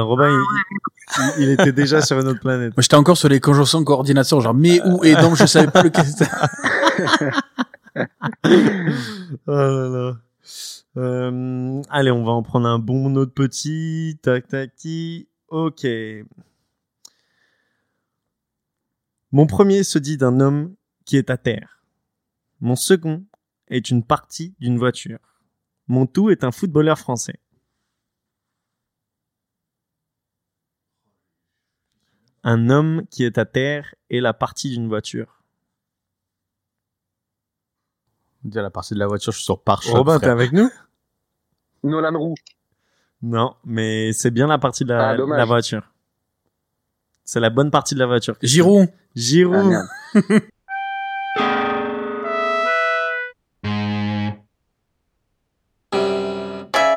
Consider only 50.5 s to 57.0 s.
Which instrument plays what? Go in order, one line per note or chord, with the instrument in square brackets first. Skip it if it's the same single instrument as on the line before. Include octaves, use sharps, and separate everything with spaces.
[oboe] G5
[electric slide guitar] B3 G#4 A4
[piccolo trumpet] E5
[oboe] B4
[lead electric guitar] G#2
[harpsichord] F#2 C3 G3
[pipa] C#3 E5 [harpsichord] D5 G#5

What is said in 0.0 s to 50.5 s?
Robin, il, il- il était déjà sur une autre planète. Moi, j'étais encore sur les conjonctions de coordination, genre mais où et donc je savais pas lequel c'était. Oh là là. Euh, allez, on va en prendre un bon autre petit. Tac, tac, ti. Ok. Mon premier se dit d'un homme qui est à terre. Mon second est une partie d'une voiture. Mon tout est un footballeur français. Un homme qui est à terre est la partie d'une voiture. Dis à la partie de la voiture, je suis sur pare-choc. Robin, t'es avec nous? Nolan Roux. Non, mais c'est bien la partie de la, Ah, la voiture. C'est la bonne partie de la voiture. Giroud. Giroud. Ah.